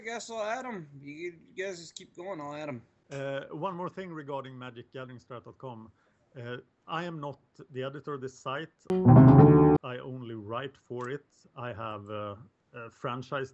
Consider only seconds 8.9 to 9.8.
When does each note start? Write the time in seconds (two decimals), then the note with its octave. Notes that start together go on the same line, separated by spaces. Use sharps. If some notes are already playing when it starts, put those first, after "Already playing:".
Already playing: F#3
9.05 D#2 B2
9.16 C3
9.27 C#3
9.38 D#2 D3